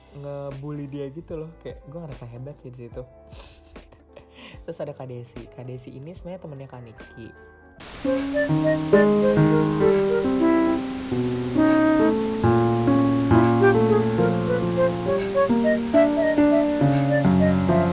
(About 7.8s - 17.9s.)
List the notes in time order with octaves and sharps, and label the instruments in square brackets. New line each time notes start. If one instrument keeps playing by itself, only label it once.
[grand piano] C#4 [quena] C5
[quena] D5
[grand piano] D#3
[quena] D#5
[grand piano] G#3 [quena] D5
[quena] C5
[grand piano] D#3
[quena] A#4
[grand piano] G3 [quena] A4
[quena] A#4
[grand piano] C4
[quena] E4
[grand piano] C4
B2
[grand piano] C#4 [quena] D#4
[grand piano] A3
A#2
C#4
[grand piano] A#2 [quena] E4
[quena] G4
[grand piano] A3
[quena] G#4
[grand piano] F3 [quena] A#4
[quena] B4
[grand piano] F3
[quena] C5
[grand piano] G3 [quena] C#5
[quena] C#5
[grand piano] A#3
[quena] D#5
[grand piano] D4 [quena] E5
[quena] E5
D#5
[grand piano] D4
[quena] E5
[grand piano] C#3
[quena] D5
[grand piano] F#2
[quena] D#5
[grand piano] F3 [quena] E5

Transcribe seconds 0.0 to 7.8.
ngebully dia gitu loh. Kayak gue ngerasa hebat sih di situ. Terus ada Kak Desi. Kak Desi ini sebenarnya temennya Kak Niki.